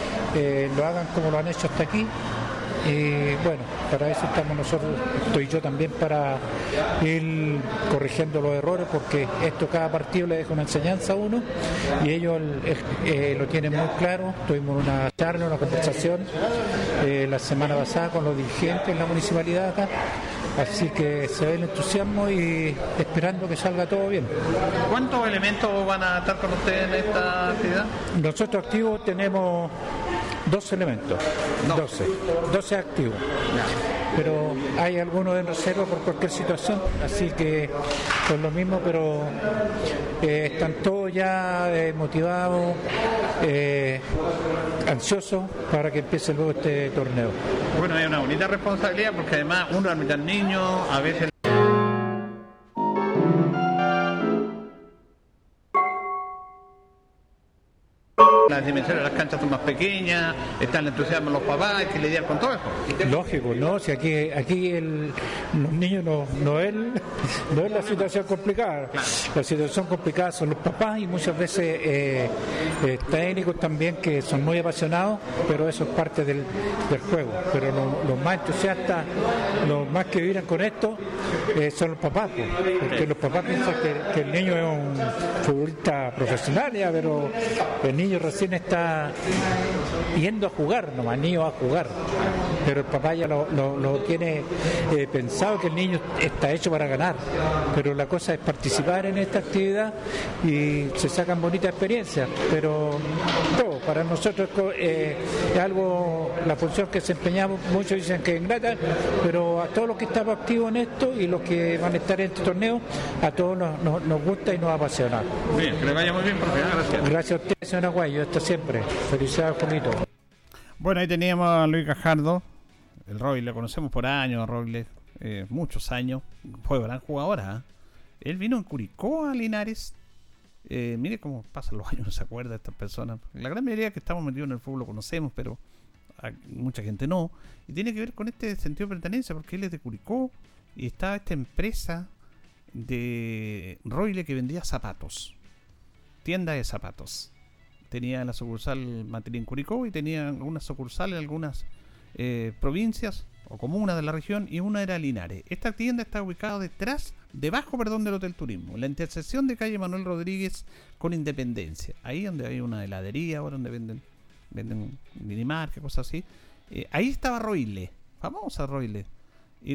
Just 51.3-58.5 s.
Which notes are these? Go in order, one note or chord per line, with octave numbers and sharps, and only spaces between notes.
A#2 F#3 G#3
G#1 A#5
G4 A4 C#5
F2 D3 E3 F#3 E4
F5 F#5
D5 F5 G5
A1 E4 G#4
G4 F#5
G4 A4 C#5 A#5 C#6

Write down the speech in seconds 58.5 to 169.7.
las dimensiones de las canchas son más pequeñas, están de los papás, hay que lidiar con todo eso. Lógico, ¿no? Si aquí, aquí el, los niños no, no, es, no es la situación complicada. La situación complicada son los papás y muchas veces eh, eh, técnicos también que son muy apasionados, pero eso es parte del, del juego. Pero lo- los más entusiastas, los más que vibran con esto, eh, son los papás, porque los papás piensan que, que el niño es un futbolista profesional, ya, pero el niño recién está yendo a jugar, nomás, niño a jugar. Pero el papá ya lo, lo- lo tiene eh, pensado que el niño está hecho para ganar. Pero la cosa es participar en esta actividad y se sacan bonitas experiencias. Pero todo, para nosotros eh, es algo, la función que desempeñamos, muchos dicen que es ingrata, pero a todos los que estamos activos en esto y los que van a estar en este torneo, a todos nos, nos- nos gusta y nos apasiona. Bien, que le vaya muy bien, profe. Ah, Gracias. Gracias a usted, señor Aguayo, hasta siempre. Felicidades, Juanito. Bueno, ahí teníamos a Luis Gajardo, el Roy, lo conocemos por años, Royle, eh, muchos años, fue gran jugador. ¿ah? Él vino en Curicó a Linares. Eh, mire cómo pasan los años, se acuerda estas personas. La gran mayoría que estamos metidos en el fútbol lo conocemos, pero mucha gente no. Y tiene que ver con este sentido de pertenencia, porque él es de Curicó y estaba esta empresa de Royle que vendía zapatos, tienda de zapatos tenía la sucursal materia en Curicó y tenía algunas sucursales algunas eh, provincias o comunas de la región y una era Linares. Esta tienda está ubicada detrás, debajo, perdón, del Hotel Turismo, la intersección de calle Manuel Rodríguez con Independencia. Ahí donde hay una heladería, ahora donde venden venden minimarket, cosas así. Eh, ahí estaba Roile, famosa Roile. Y